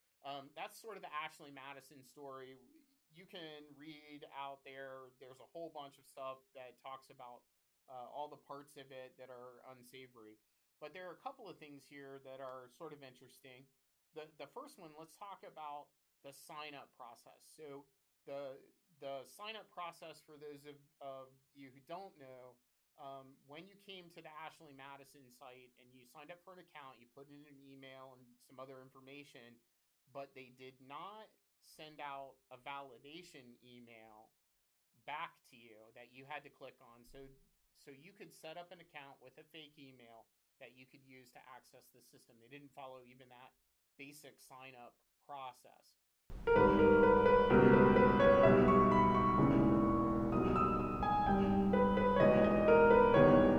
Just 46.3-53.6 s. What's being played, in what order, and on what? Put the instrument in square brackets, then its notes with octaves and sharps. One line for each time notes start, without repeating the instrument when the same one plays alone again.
[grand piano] A#4
G#1 G#2 G3 B4
A#4
B4
B4
C#2 B2 G3 A#4
B4
B4
C#5
B1 B2 G3 E5
C#6
B5
C#6
E1 D#2 C#3 E3 G#3
B1 B2 G3 D#6
D#6
E6
D#6
G#5
G#1 G2 G3 G5
B4
B4
C#5
E1 E2 B2 G#3 D#5
D#5
A#4
B4
E1 E2 D#3 G3 C#5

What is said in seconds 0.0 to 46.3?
um, that's sort of the Ashley Madison story. You can read out there, there's a whole bunch of stuff that talks about uh, all the parts of it that are unsavory. But there are a couple of things here that are sort of interesting. The, the first one, let's talk about the sign up process. So, the, the sign up process for those of, of you who don't know, um, when you came to the Ashley Madison site and you signed up for an account, you put in an email and some other information, but they did not send out a validation email back to you that you had to click on. So so you could set up an account with a fake email that you could use to access the system. They didn't follow even that basic sign up process.